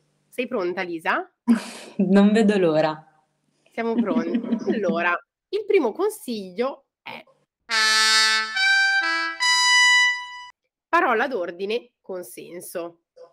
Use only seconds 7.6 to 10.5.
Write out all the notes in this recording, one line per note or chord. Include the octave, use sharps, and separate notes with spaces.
A3
G5
E4
B5